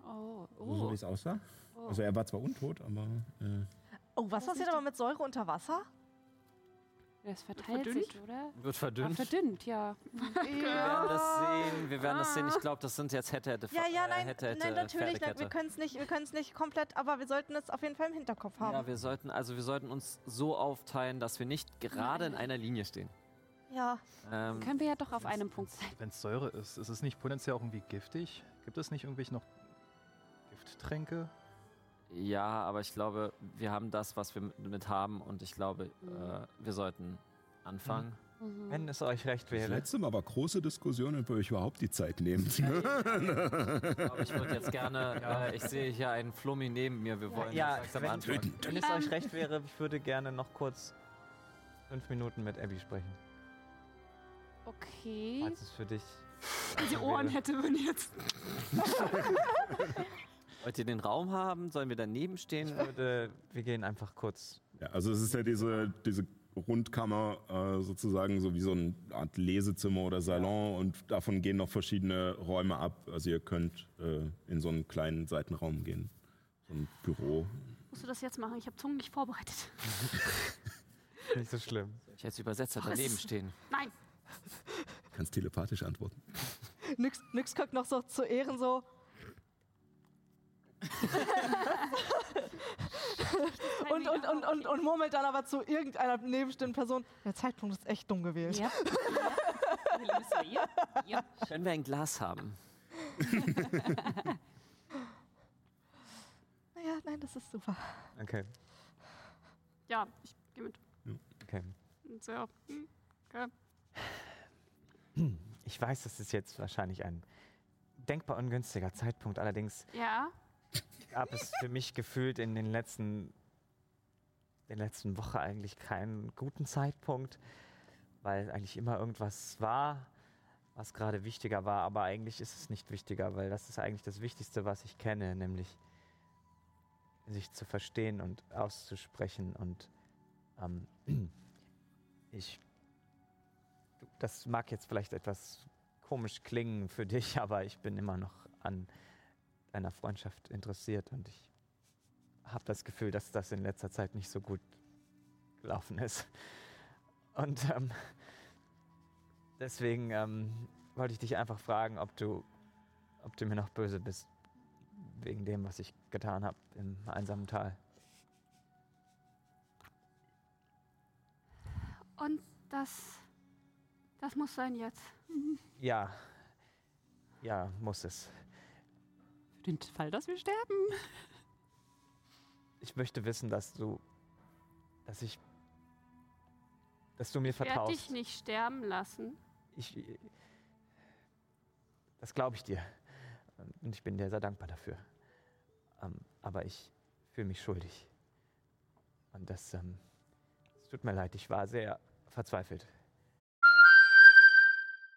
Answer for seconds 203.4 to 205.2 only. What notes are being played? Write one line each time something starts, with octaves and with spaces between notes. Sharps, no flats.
F6
G6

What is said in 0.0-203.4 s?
Oh, So oh. wie es aussah. oh. Also er war zwar untot, aber äh, Oh, was Das passiert aber mit Säure unter Wasser? Das verteilt verdünnt? sich, oder? Wird Ah, verdünnt. verdünnt, ja. Wir werden das sehen. Wir werden das sehen. Ich glaube, das sind jetzt hätte, hätte, Ja, ja, äh, nein, hätte, hätte, nein, natürlich. Nein, wir können es nicht, wir nicht komplett, aber wir sollten es auf jeden Fall im Hinterkopf haben. Ja, wir sollten, also wir sollten uns so aufteilen, dass wir nicht gerade in einer Linie stehen. Ja. Ähm, Können wir ja doch auf einem Punkt sein. Wenn es Säure ist, ist es nicht potenziell auch irgendwie giftig? Gibt es nicht irgendwelche noch Gifttränke? Ja, aber ich glaube, wir haben das, was wir mit- haben und ich glaube, äh, wir sollten anfangen. Mhm. Wenn es euch recht das wäre. letzte Mal war große Diskussion, ob ihr euch überhaupt die Zeit nehmt. Aber ich würde jetzt gerne, äh, ich sehe hier einen Flummi neben mir, wir wollen Ja, langsam wenn- anfangen. Wenn es euch recht wäre, ich würde gerne noch kurz fünf Minuten mit Abby sprechen. Okay. Falls es für dich. Die Ohren hätte man jetzt. Wollt ihr den Raum haben? Sollen wir daneben Ich stehen? würde, wir gehen einfach kurz. Ja, also es ist ja diese, diese Rundkammer äh, sozusagen so wie so eine Art Lesezimmer oder Salon und davon gehen noch verschiedene Räume ab. Also ihr könnt äh, in so einen kleinen Seitenraum gehen. So ein Büro. Musst du das jetzt machen? Ich habe Zungen nicht vorbereitet. Nicht so schlimm. Ich als Übersetzer daneben stehen. Nein. Kannst telepathisch antworten. Nix, nix guckt noch so zu Ehren so. Und, und, und, und, und murmelt dann aber zu irgendeiner nebenstehenden Person. Der Zeitpunkt ist echt dumm gewählt. Ja. Ja. Ja. Können wir ein Glas haben? Naja, nein, das ist super. Okay, ja, ich gehe mit. okay. Und So, hm, okay. Ich weiß, das ist jetzt wahrscheinlich ein denkbar ungünstiger Zeitpunkt. Allerdings Ja, gab es für mich gefühlt in den letzten, der letzten Woche eigentlich keinen guten Zeitpunkt, weil eigentlich immer irgendwas war, was gerade wichtiger war. Aber eigentlich ist es nicht wichtiger, weil das ist eigentlich das Wichtigste, was ich kenne, nämlich sich zu verstehen und auszusprechen. Und ähm, ich, das mag jetzt vielleicht etwas komisch klingen für dich, aber ich bin immer noch an einer Freundschaft interessiert und ich habe das Gefühl, dass das in letzter Zeit nicht so gut gelaufen ist. Und ähm, deswegen ähm, wollte ich dich einfach fragen, ob du, ob du mir noch böse bist wegen dem, was ich getan habe im einsamen Tal. und das. Das muss sein jetzt. Ja, ja, muss es. Für den Fall, dass wir sterben. Ich möchte wissen, dass du, dass ich, dass du mir Ich werde vertraust. dich nicht sterben lassen. Ich, das glaube ich dir. Und ich bin dir sehr dankbar dafür. Ähm, aber ich fühle mich schuldig. Und das, ähm, es tut mir leid, ich war sehr verzweifelt